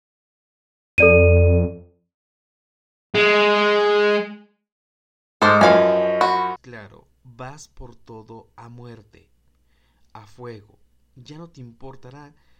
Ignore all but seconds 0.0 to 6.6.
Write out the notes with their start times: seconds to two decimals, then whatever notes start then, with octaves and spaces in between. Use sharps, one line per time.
0.98 F2 A4 D5 D#7
3.15 G#3
5.42 G#2 G#3 A4 C5 D6 D#6 F6
5.61 F#2 E3 F3 C#5 D#5 F5 G#5
6.21 F#4 B5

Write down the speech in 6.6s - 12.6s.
claro, vas por todo a muerte, a fuego. Ya no te importará